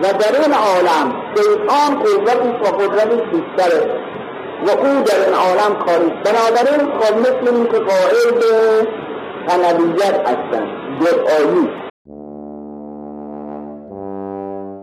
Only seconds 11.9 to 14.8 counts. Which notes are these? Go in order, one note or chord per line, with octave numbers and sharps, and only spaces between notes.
D2
G2